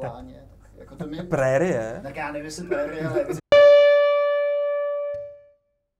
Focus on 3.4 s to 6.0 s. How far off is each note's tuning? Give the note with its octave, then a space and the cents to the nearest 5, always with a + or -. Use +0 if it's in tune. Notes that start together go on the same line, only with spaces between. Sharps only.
D5 -30